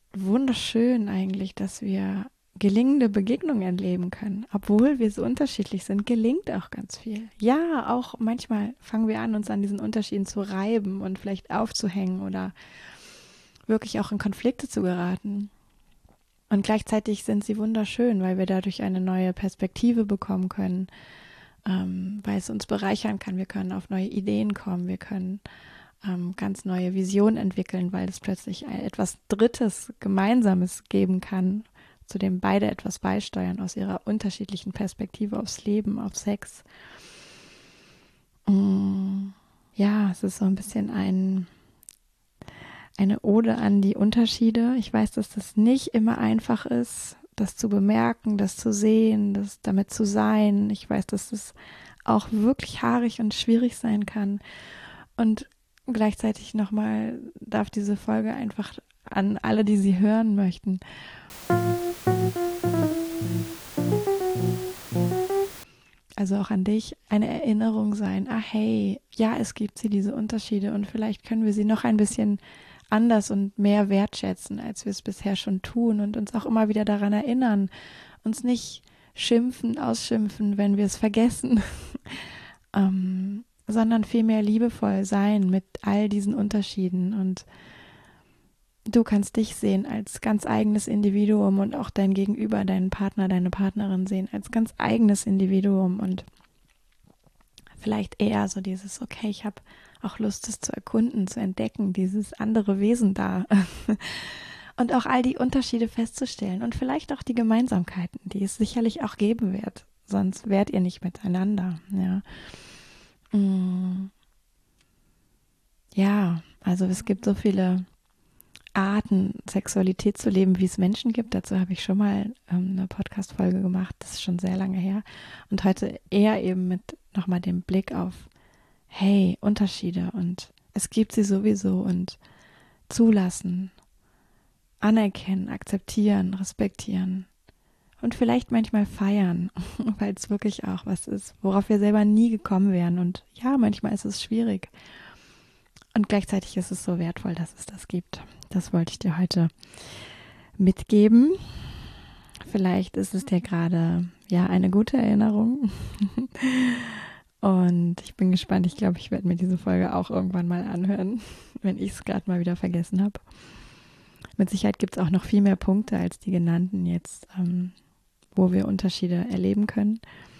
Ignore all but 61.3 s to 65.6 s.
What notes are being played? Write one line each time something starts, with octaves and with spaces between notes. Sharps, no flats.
A2 F3 F4
A2 F3 F#4
F4
A2 F3 F4
E4
D#4
E4
A2 F3
A#2 F3 D4
G#4
G4
F#4
A#2 F3
A#2 F3
F#4
G4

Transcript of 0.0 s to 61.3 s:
wunderschön eigentlich, dass wir gelingende Begegnungen erleben können. Obwohl wir so unterschiedlich sind, gelingt auch ganz viel. Ja, auch manchmal fangen wir an, uns an diesen Unterschieden zu reiben und vielleicht aufzuhängen oder wirklich auch in Konflikte zu geraten. Und gleichzeitig sind sie wunderschön, weil wir dadurch eine neue Perspektive bekommen können, ähm, weil es uns bereichern kann. Wir können auf neue Ideen kommen, wir können ähm, ganz neue Visionen entwickeln, weil es plötzlich etwas Drittes, Gemeinsames geben kann, zu dem beide etwas beisteuern aus ihrer unterschiedlichen Perspektive aufs Leben, auf Sex. Mm, ja, es ist so ein bisschen ein eine Ode an die Unterschiede. Ich weiß, dass das nicht immer einfach ist, das zu bemerken, das zu sehen, das damit zu sein. Ich weiß, dass das auch wirklich haarig und schwierig sein kann. Und gleichzeitig nochmal darf diese Folge einfach an alle, die sie hören möchten,